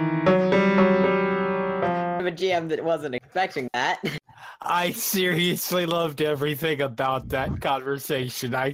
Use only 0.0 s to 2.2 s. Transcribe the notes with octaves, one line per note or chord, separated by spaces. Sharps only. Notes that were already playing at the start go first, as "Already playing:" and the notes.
Already playing: D#3 E3
F#3
G3
F#3
G3
F3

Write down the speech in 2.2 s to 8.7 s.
of a GM that wasn't expecting that. I seriously loved everything about that conversation. I